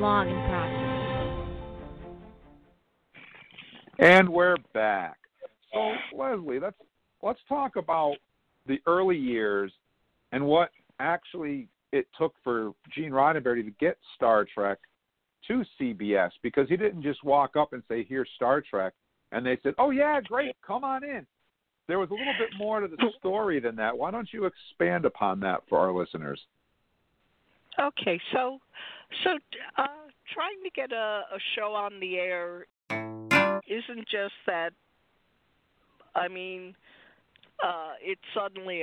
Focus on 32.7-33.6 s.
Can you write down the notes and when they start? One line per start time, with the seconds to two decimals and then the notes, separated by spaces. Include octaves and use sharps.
32.90 A2
33.31 G3 D4 F4